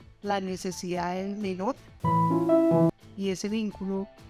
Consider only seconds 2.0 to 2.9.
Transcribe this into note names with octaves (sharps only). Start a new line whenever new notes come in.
A2 E3 B5
C#4 E4 F4
E4 E5
E3